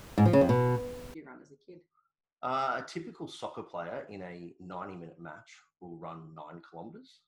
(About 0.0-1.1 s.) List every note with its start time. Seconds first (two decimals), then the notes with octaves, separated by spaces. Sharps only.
0.18 G#2
0.25 F3
0.33 C#3
0.41 F2
0.49 B2